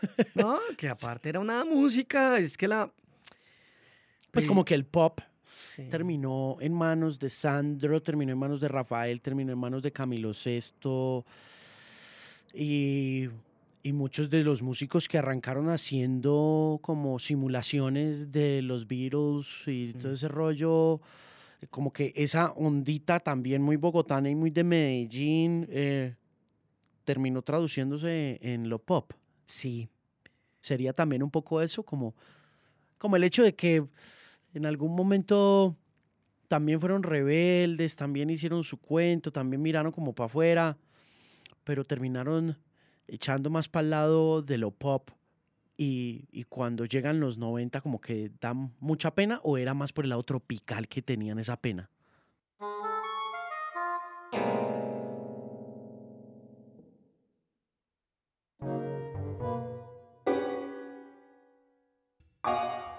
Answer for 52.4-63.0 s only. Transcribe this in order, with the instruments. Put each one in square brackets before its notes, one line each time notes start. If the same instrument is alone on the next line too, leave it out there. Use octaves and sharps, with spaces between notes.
[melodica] G#3
A4
C#6
F5
D#5
F4
[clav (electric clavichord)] A2 C3 G3 G#3 A#3 B3
[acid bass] C#3 [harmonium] F#3 A#3 D#4
[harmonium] A#4
[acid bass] G2 [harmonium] D3
[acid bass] B2 [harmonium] A#3 B4
[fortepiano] C#4 G4 B4 F#5
D#5 F5 F#5 G#5 C#6 D6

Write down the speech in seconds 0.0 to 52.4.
No, que aparte era una música, es que la... Pues como que el pop terminó en manos de Sandro, terminó en manos de Rafael, terminó en manos de Camilo Sesto y, y muchos de los músicos que arrancaron haciendo como simulaciones de los Beatles y todo ese rollo como que esa ondita también muy bogotana y muy de Medellín eh, terminó traduciéndose en lo pop. Sí. Sería también un poco eso, como como el hecho de que en algún momento también fueron rebeldes, también hicieron su cuento, también miraron como para afuera, pero terminaron echando más para el lado de lo pop. Y, y, cuando llegan los 90 como que dan mucha pena o era más por el lado tropical que tenían esa pena?